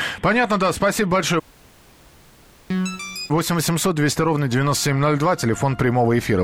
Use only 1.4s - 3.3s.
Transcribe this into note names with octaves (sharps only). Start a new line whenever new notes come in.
F#3
E6
D6
D#7